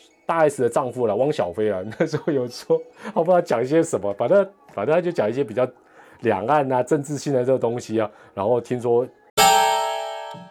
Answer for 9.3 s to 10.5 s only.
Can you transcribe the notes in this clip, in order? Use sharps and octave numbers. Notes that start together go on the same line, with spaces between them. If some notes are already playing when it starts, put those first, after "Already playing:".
A4 D5 E5 G5 G#5 A#5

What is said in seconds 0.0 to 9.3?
大 S 的丈夫了，汪小菲啊，那时候有说 我不知道讲一些什么，反正反正他就讲一些比较两岸啊政治性的这个东西啊，然后听说。